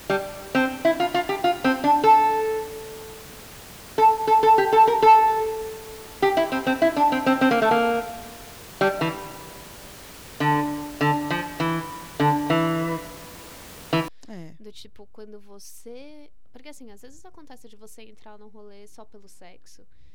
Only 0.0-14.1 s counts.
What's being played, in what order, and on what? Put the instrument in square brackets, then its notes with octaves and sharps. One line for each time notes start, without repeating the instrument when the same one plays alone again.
[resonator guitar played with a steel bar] G3
C4
E4
F4
F4
G4
F4
C4
D4
A4
A4
A4
A4
G4
A4
A#4
A4
G4
E4
C4
C4
E4
D4
C4
C4
C4
A#3
A3
A#3
G3
E3
D3
D3
F3
E3
D3
E3
E3